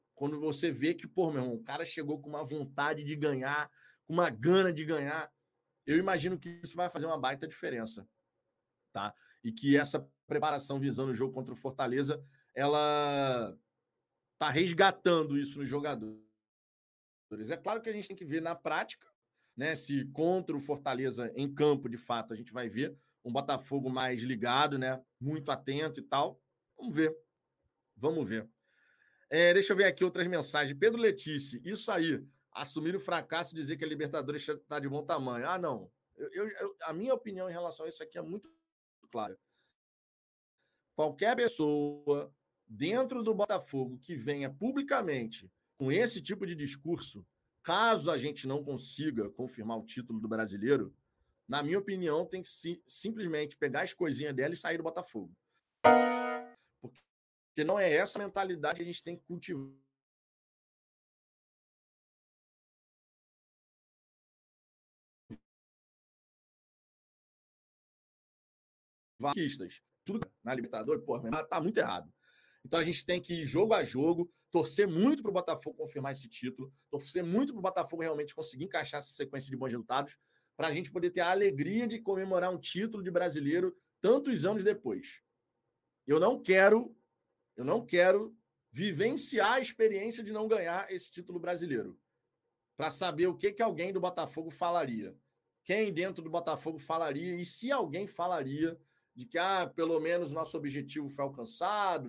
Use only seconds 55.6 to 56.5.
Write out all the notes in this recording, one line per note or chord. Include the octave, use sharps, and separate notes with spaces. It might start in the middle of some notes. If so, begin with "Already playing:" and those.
B3 A#4 D#5 F5 F#5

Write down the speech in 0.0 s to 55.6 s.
Quando você vê que, pô, meu irmão, o cara chegou com uma vontade de ganhar, com uma gana de ganhar. Eu imagino que isso vai fazer uma baita diferença tá? E que essa preparação visando o jogo contra o Fortaleza, ela tá resgatando isso nos jogadores. É claro que a gente tem que ver na prática, né? Se contra o Fortaleza em campo, de fato, a gente vai ver um Botafogo mais ligado, né? Muito atento e tal. Vamos ver. Vamos ver. É, deixa eu ver aqui outras mensagens. Pedro Letícia, isso aí. Assumir o fracasso e dizer que a Libertadores está de bom tamanho. Ah, não. Eu, eu, a minha opinião em relação a isso aqui é muito clara. Qualquer pessoa dentro do Botafogo que venha publicamente com esse tipo de discurso, caso a gente não consiga confirmar o título do brasileiro, na minha opinião, tem que sim, simplesmente pegar as coisinhas dela e sair do Botafogo.